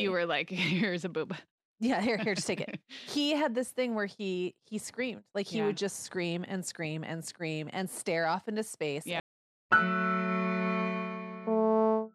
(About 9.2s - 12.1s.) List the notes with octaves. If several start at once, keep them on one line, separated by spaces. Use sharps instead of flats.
F#3 A3 E6 F#6
A3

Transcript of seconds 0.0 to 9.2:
Like you were like, here's a boob. yeah. Here, here, just take it. He had this thing where he he screamed, like he Yeah. would just scream and scream and scream and stare off into space, Yeah.